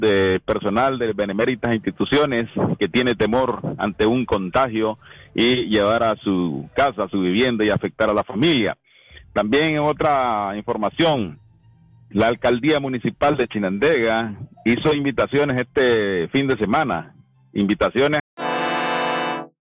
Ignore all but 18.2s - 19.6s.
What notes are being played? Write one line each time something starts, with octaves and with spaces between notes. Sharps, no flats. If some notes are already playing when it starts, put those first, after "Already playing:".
D3 E3 F3 B3 E4